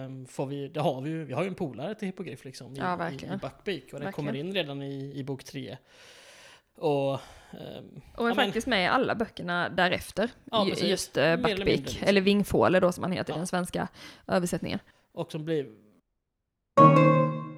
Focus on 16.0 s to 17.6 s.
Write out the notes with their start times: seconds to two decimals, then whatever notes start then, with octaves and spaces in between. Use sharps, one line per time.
16.77 C3 D#3 A#3 C#4 D#4 C#5
16.96 C5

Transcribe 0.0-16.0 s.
får vi, det har vi ju, vi har ju en polare till hippogriff liksom. I, Ja, i, i Buckbeak och den Verkligen. kommer in redan i, i bok tre. Och... ehm, och är ja, men- faktiskt med i alla böckerna därefter. Ja, Ju-. Just uh, Mer eller Vingfåle då som han heter i den svenska översättningen. Och som blir